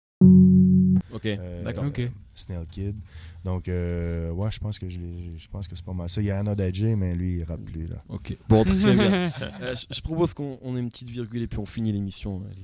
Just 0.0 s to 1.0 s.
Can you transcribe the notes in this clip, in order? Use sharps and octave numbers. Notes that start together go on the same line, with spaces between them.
F#2 C#3 F#3